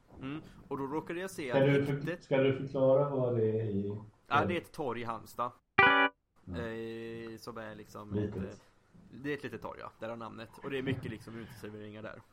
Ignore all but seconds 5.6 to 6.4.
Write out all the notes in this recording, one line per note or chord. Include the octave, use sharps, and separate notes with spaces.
C#4 G4 B4 D5